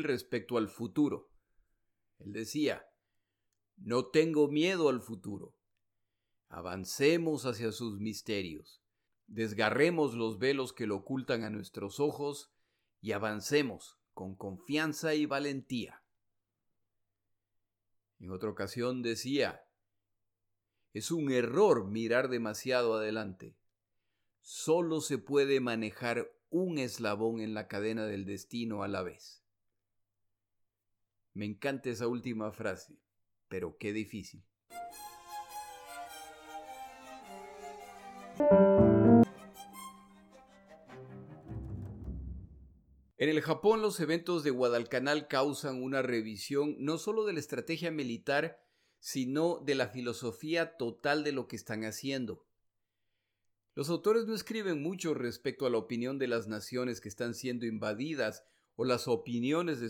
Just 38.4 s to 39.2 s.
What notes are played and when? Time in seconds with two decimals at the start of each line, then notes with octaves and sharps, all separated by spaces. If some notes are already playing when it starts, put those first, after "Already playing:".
Already playing: D4
38.51 G3
38.78 A2
39.05 A#3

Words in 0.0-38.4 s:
respecto al futuro. Él decía, no tengo miedo al futuro. Avancemos hacia sus misterios. Desgarremos los velos que lo ocultan a nuestros ojos y avancemos con confianza y valentía. En otra ocasión decía, es un error mirar demasiado adelante solo se puede manejar un eslabón en la cadena del destino a la vez. Me encanta esa última frase, pero qué difícil.